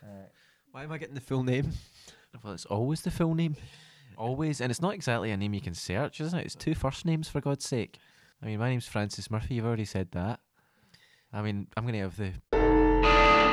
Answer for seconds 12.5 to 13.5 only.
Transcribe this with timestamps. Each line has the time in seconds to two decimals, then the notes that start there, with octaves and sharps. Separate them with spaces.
12.53 F1 G#2 A4
13.03 A2 D4 D#6